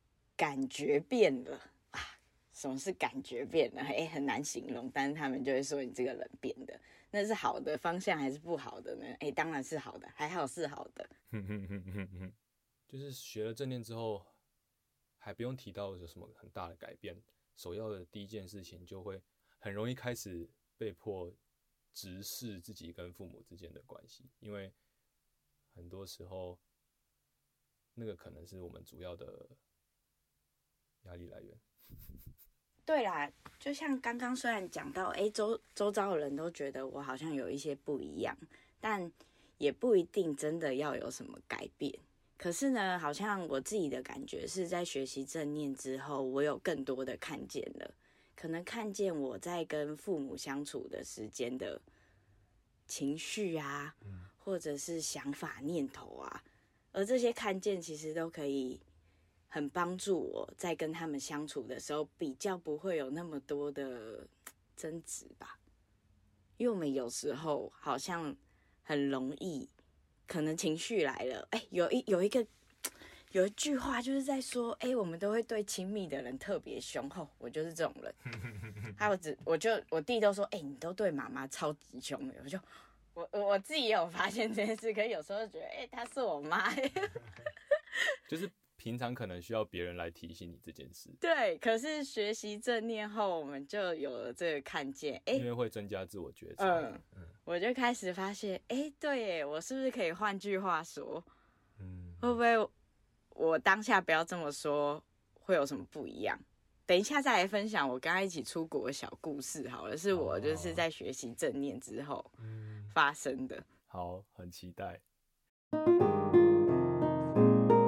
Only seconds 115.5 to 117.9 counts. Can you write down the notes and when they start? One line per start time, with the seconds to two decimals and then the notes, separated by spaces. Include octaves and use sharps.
115.73 D#4
115.86 F4
115.99 G2 D#3 G#3 G4
116.33 F4
116.67 F2 C3 D#3
117.02 D#4
117.35 A#2 G#3 C4
117.70 A#4